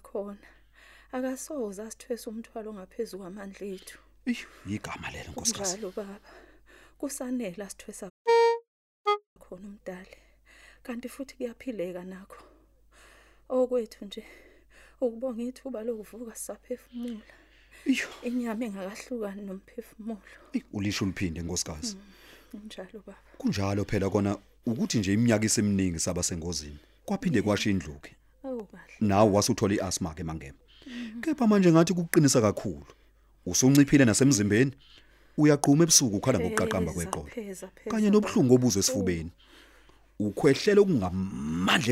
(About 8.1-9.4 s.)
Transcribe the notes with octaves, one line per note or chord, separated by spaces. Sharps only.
A#4
G#4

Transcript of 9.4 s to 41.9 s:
khona umdali. Kanti futhi kuyaphileka nakho. Okwethu nje ukubonga ithuba lokuvuka sisaphefumula. Inyama engakahlukani nomphefumulo. ulisho uliphinde nkosikazi. Kunjalo baba. Kunjalo phela kona ukuthi nje iminyaka iseminingi saba sengozini. Kwaphinde kwasha indluke. Awu kahle. Nawe wasuthola iasthma ke mangema. Kepha manje ngathi kuqinisa kakhulu. Usunciphile nasemzimbeni. Uyaqhuma ebusuku ukhala ngokuqaqamba kweqolo. Kanye nobuhlungu obuzwe esifubeni. Ukhwehlela okungamandla